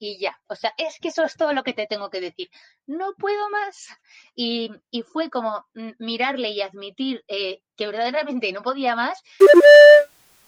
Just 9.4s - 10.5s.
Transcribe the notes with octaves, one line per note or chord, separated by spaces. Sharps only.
G4
D5
F4
D5